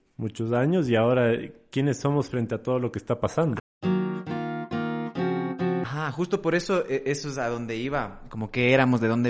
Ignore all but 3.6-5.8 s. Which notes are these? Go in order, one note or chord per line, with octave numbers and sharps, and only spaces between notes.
D#3 F#3 A#3 F4
D#3 A#3 F4
D#3 A#3 F4
C#3 F3 C4 F#4
C#3 F3 C4 F#4